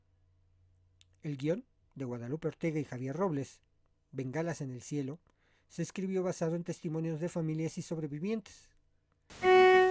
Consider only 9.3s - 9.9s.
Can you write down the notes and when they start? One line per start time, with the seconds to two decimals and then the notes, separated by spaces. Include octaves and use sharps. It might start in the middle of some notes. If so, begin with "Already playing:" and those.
9.43 F#4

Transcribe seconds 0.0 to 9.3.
El guion de Guadalupe Ortega y Javier Robles, Bengalas en el cielo, se escribió basado en testimonios de familias y sobrevivientes.